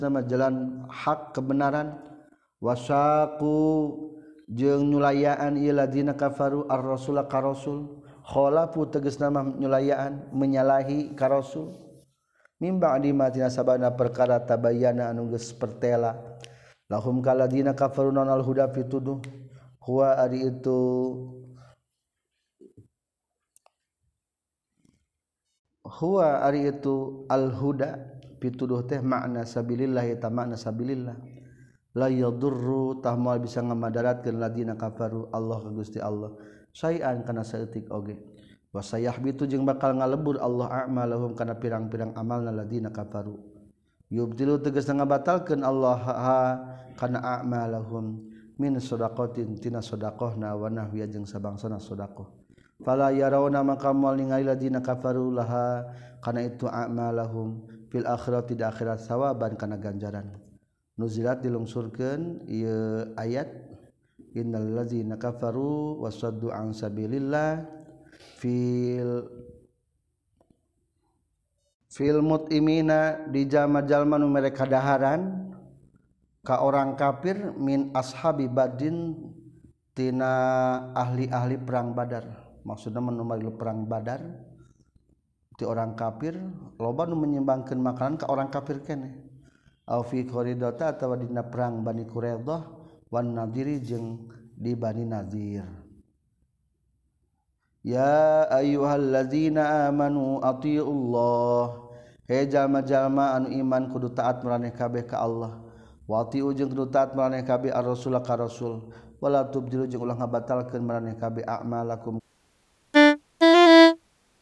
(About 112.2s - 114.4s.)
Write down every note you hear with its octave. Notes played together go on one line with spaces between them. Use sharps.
D4
E4
F4
E4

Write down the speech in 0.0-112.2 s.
nama jalan hak kebenaran wasaku jeung nyulayaan ieu kafaru ar-rasul ka rasul. Khalafu tegas nama nyulayaan menyalahi ka rasul. Mimba di matina sabana perkara tabayyana anu geus pertela. Lahum kaladina kafaru nanal huda fituduh huwa ari itu huwa ari itu al huda pituduh teh makna sabilillah eta makna sabilillah. la layadurru tahmal bisa ngamadaratkeun ladina kafaru Allah ka Gusti Allah. Sayan kana saeutik oge. Wa sayahbitu jeung bakal ngalebur Allah a'malahum kana pirang-pirang amalna ladina kafaru. Yubtilu tegas ngabatalkeun Allah ha kana a'malahum min sadaqatin tina sadaqahna wa nahwiya jeung sabangsana sadaqah fala yarawna maka moal ningali ladina kafaru laha kana itu a'malahum fil akhirati di akhirat sawaban kana ganjaran. nuzilat dilungsurkan ieu ayat innal ladzina kafaru wasaddu an sabilillah fil fil mutimina di jalma-jalma nu mereka daharan ka orang kafir min ashabi badin tina ahli-ahli perang badar. Maksudnya menumari perang badar ti orang kafir loba nu menyembangkan makanan ka orang kafir kene. Aufiridota atau dina perang Bani Quraidah wan nadiri jeung di Bani Nadir Ya ayyuhalladzina amanu atiullah He jalma-jalma anu iman kudu taat maraneh kabeh ka Allah. Wa atiu jeung kudu taat maraneh kabeh ar rasul ka rasul. Wala tubdilu jeung ulah ngabatalkeun maraneh kabeh a'malakum